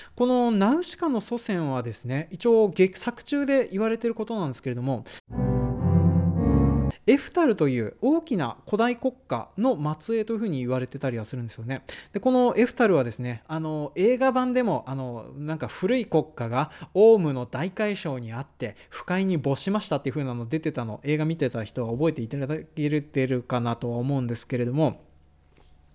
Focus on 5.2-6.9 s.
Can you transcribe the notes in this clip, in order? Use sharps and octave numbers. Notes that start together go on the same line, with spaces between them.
A#1 C3 G3 B3
F#2 C3 E3 F3 C4
C#2 A2 D3 A#3 C#4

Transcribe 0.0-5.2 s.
このナウシカの祖先はですね一応劇作中で言われてることなんですけれども